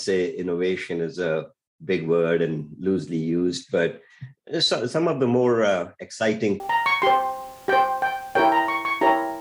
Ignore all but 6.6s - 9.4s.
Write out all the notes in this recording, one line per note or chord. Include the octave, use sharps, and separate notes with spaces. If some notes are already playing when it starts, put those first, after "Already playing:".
Already playing: G4
A#5
C#6
G4 C5 C6
G4 C5 G5
G5
E4 G4 A#4 C#5 G5
A#5
C#6
C#6
E4 G4 A#4 C#5 A#5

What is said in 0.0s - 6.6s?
say innovation is a big word and loosely used, but some of the more uh, exciting